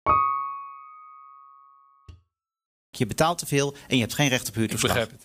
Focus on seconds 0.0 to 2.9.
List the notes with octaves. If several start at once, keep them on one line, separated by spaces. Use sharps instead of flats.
C#6 D#6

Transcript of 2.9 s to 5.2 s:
Je betaalt te veel en je hebt geen recht op huurtoeslag.